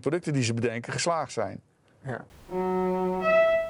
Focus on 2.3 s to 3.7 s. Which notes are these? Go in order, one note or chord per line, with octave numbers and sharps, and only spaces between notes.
F#3
E5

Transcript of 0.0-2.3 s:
producten die ze bedenken geslaagd zijn. Ja.